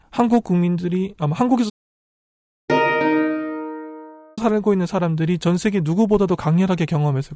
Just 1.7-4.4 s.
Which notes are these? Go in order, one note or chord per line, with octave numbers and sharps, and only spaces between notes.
A#4 D#5
D#4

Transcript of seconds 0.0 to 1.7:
한국 국민들이 아마 한국에서